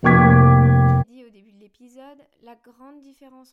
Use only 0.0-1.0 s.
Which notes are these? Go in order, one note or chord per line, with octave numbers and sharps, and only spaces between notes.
F1 A#3 G5 D6 G#6 B6